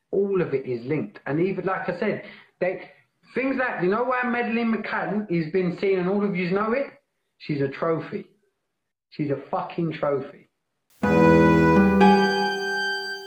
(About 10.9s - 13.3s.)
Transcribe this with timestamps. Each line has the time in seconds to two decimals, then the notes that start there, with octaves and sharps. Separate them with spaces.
11.03 E2 G#2 B4
11.76 G3
12.01 G4 F#5 G#5 G6